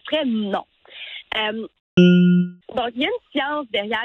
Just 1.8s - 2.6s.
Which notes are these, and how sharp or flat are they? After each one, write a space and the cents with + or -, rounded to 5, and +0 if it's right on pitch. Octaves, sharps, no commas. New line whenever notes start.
F3 +35